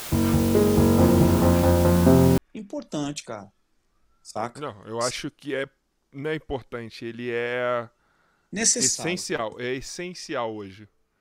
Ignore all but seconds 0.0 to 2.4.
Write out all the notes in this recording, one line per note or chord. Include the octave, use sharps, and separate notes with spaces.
F#1
F#1
G#3
F#1
F2
F#1
F2
F2
F3
C3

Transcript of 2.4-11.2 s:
importante, cara. Saca? Não, eu acho que é não é importante, ele é Necessário. essencial, é essencial hoje.